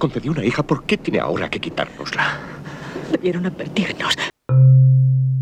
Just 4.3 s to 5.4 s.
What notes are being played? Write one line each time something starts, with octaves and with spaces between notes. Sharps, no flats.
C3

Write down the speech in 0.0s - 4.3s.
concedió una hija, ¿por qué tiene ahora que quitárnosla? Debieron advertirnos.